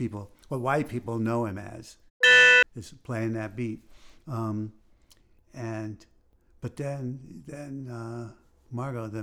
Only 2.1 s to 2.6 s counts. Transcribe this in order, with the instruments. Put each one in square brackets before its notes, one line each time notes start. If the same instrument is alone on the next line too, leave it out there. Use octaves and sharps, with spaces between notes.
[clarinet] B4 [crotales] A6 E7 G7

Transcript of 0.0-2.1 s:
people, what white people know him as,